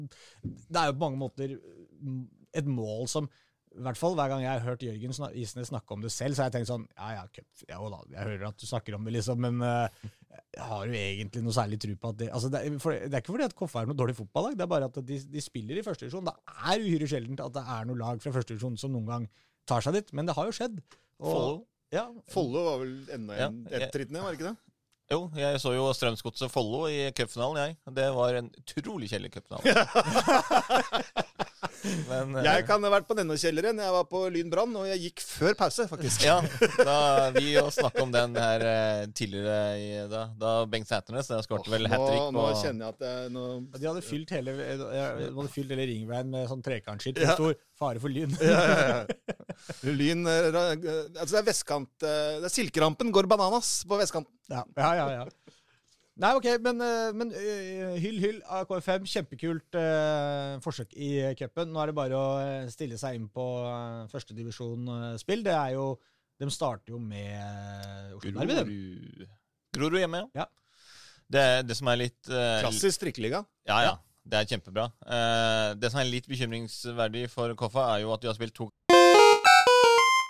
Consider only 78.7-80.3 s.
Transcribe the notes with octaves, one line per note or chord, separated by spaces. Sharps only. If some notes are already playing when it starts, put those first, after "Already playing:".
F4 C5
G#4 A#4
F#5 G5 E6
B4
A#4
C6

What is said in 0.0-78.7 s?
Det er jo på mange måter et mål som i hvert fall Hver gang jeg har hørt Jørgen Isnes snakke om det selv, så har jeg tenkt sånn Ja, ja, cup, ja jeg hører at du snakker om det, liksom, men uh, har du egentlig noe særlig tro på at det altså det, er, for, det, er ikke fordi at Koffa er noe dårlig fotballag, det er bare at de, de spiller i første divisjon. Det er uhyre sjeldent at det er noe lag fra første divisjon som noen gang tar seg dit, men det har jo skjedd. Og, ja. Follo var vel enda en et ett tritt ned, var det ikke det? Jo, jeg så jo Strømsgodset Follo i cupfinalen, jeg. Det var en utrolig kjedelig cupfinale. Men, jeg kan ha vært på denne kjelleren. Jeg var på Lyn Brann, og jeg gikk før pause, faktisk. Ja, da, Vi snakka om den her eh, tidligere i, da, da Bengt Sæternes skåret vel hat trick. Nå, nå kjenner jeg at jeg nå, De hadde fylt hele, de hadde fylt hele ringveien med sånn trekantskilt. Ja. Stor fare for lyn. ja, ja, lyn eh, Altså, det er vestkant eh, Det er Silkerampen går bananas på vestkanten. Ja, ja, ja. ja. Nei, ok, men, eh, men hyll, hyll AKFM. Kjempekult eh, forsøk i cupen. Nå er det bare å stille seg inn på førstedivisjonsspill. Det er jo De starter jo med Oslo Derby, Grorud hjemme, ja. Det, det som er litt uh, Klassisk strikkeliga. Ja, ja. Det er kjempebra. Uh, det som er litt bekymringsverdig for Koffa, er jo at de har spilt to